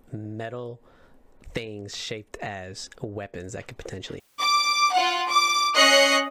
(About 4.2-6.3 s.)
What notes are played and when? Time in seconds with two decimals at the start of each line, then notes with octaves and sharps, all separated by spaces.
4.41 D6
4.94 F4 F#5
5.29 D6
5.76 C#4 C#5 D#5 F#6 C7 C#7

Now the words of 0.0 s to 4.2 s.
metal things shaped as weapons that could potentially